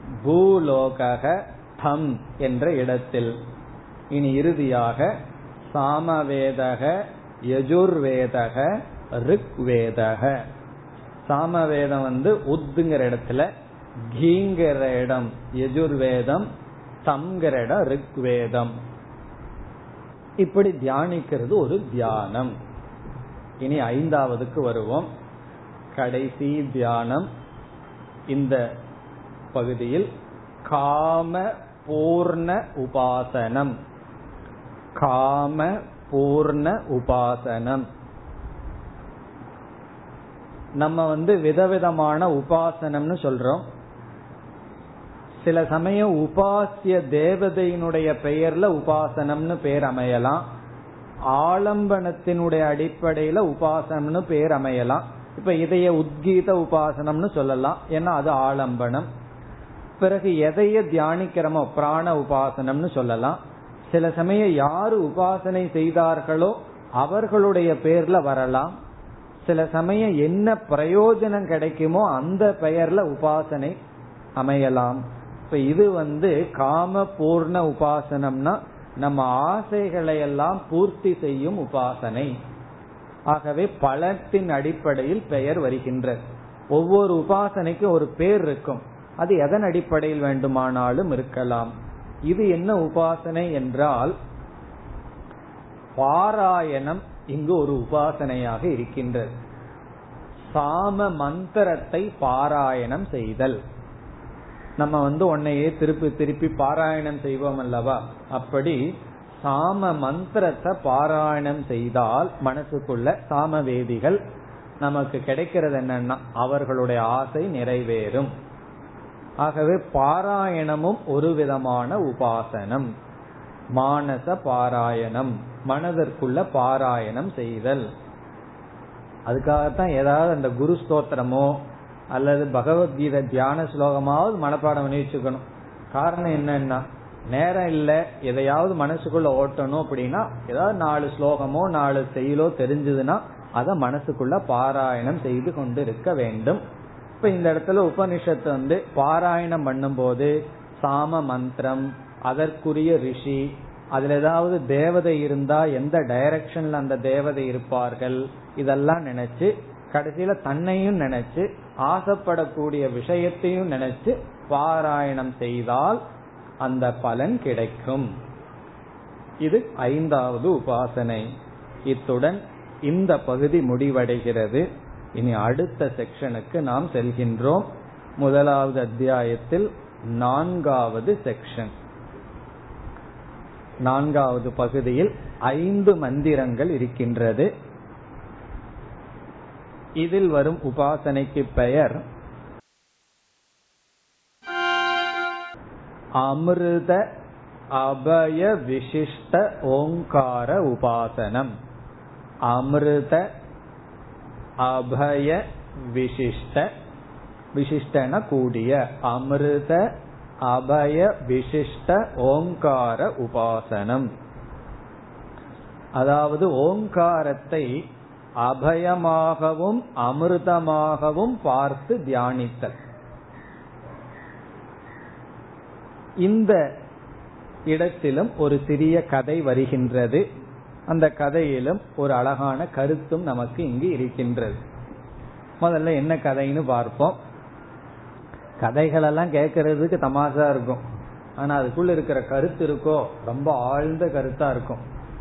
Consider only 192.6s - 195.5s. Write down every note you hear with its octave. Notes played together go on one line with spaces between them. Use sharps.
F4 G5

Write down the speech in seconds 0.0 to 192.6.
பூலோகக தம் என்ற இடத்தில். இனி இறுதியாக சாமவேதக யஜுர்வேதக ரிக்வேதக. சாமவேதம் வந்து உத்துங்கிற இடத்துல கீங்கிற இடம் யஜுர்வேதம் தம்ங்கிற இடம் ரிக்வேதம். இப்படி தியானிக்கிறது ஒரு தியானம். இனி ஐந்தாவதுக்கு வருவோம். கடைசி தியானம். இந்த பகுதியில் காம பூர்ண உபாசனம். காம பூர்ண உபாசனம். நம்ம வந்து விதவிதமான உபாசனம்னு சொல்றோம். சில சமயம் உபாசிய தேவதையினுடைய பெயர்ல உபாசனம்னு பேர் அமையலாம். ஆலம்பனத்தினுடைய அடிப்படையில உபாசனம்னு பேர் அமையலாம். இப்ப இதைய உத்கீத உபாசனம்னு சொல்லலாம். ஏன்னா அது ஆலம்பனம். பிறகு எதைய தியானிக்கிறோமோ பிராண உபாசனம்னு சொல்லலாம். சில சமயம் யாரு உபாசனை செய்தார்களோ அவர்களுடைய பெயர்ல வரலாம். சில சமயம் என்ன பிரயோஜனம் கிடைக்குமோ அந்த பெயர்ல உபாசனை அமையலாம். இப்ப இது வந்து காம பூர்ண உபாசனம்னா நம்ம ஆசைகளை எல்லாம் பூர்த்தி செய்யும் உபாசனை. ஆகவே பலத்தின் அடிப்படையில் பெயர் வருகின்றது. ஒவ்வொரு உபாசனைக்கும் ஒரு பேர் இருக்கும். அது எதன் அடிப்படையில் வேண்டுமானாலும் இருக்கலாம். இது என்ன உபாசனை என்றால் பாராயணம் இங்கு ஒரு உபாசனையாக இருக்கின்றது. சாம மந்திரத்தை பாராயணம் செய்தல். நம்ம வந்து உன்னையே திருப்பி திருப்பி பாராயணம் செய்வோம் அல்லவா? அப்படி சாம மந்திரத்தை பாராயணம் செய்தால் மனசுக்குள்ள சாம வேதிகள் நமக்கு கிடைக்கிறது என்னன்னா அவர்களுடைய ஆசை நிறைவேறும். ஆகவே பாராயணமும் ஒரு விதமான உபாசனம். மானச பாராயணம் மனதிற்குள்ள பாராயணம் செய்தல். அதுக்காகத்தான் ஏதாவது அந்த குரு ஸ்தோத்திரமோ அல்லது பகவத்கீதை தியான ஸ்லோகமாவது மனப்பாடம் பண்ணி வச்சுக்கணும். காரணம் என்னன்னா நேரம் இல்லை எதையாவது மனசுக்குள்ள ஓட்டணும் அப்படின்னா ஏதாவது நாலு ஸ்லோகமோ நாலு செயலோ தெரிஞ்சதுன்னா அதை மனசுக்குள்ள பாராயணம் செய்து கொண்டு இருக்க வேண்டும். இப்ப இந்த இடத்துல உபனிஷத்து வந்து பாராயணம் பண்ணும்போது சாம மந்திரம் அதற்குரிய ரிஷி அதுல ஏதாவது தேவதை இருந்தா எந்த டைரக்ஷன்ல அந்த தேவதை இருப்பார்கள் இதெல்லாம் நினைச்சு கடைசியில தன்னையும் நினைச்சு ஆசைப்படக்கூடிய விஷயத்தையும் நினைச்சு பாராயணம் செய்தால் அந்த பலன் கிடைக்கும். இது ஐந்தாவது உபாசனை. இத்துடன் இந்த பகுதி முடிவடைகிறது. இனி அடுத்த செக்ஷனுக்கு நாம் செல்கின்றோம். முதலாவது அத்தியாயத்தில் நான்காவது செக்ஷன். நான்காவது பகுதியில் ஐந்து மந்திரங்கள் இருக்கின்றது. இதில் வரும் உபாசனைக்கு பெயர்